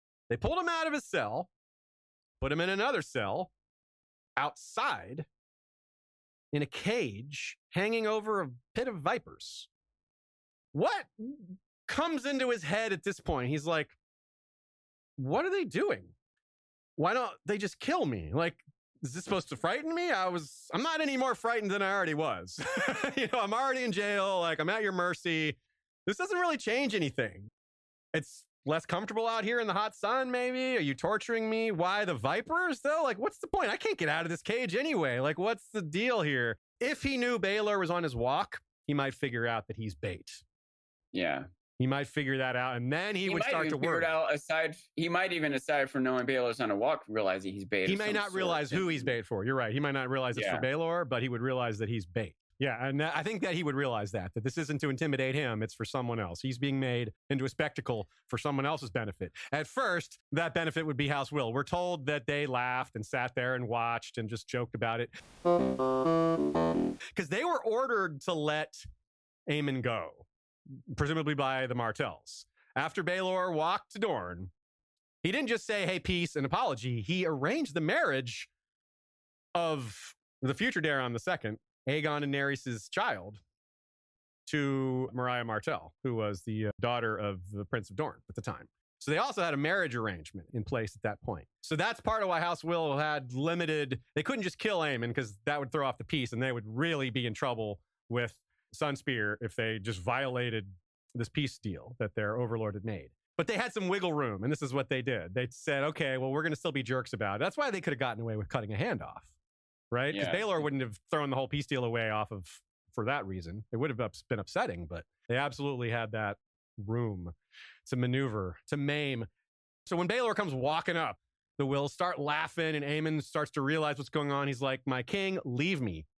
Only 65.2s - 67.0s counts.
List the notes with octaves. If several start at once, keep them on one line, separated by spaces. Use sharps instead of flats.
F3
C2
C3
E3
D2
E2
E1